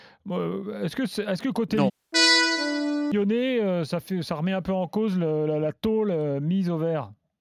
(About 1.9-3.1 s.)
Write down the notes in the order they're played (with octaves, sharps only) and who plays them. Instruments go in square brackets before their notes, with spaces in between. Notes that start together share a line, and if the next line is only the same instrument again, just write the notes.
[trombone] E4 [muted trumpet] B4
[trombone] D4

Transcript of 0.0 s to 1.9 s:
Euh, Est-ce que, c'est- est-ce que côté Non.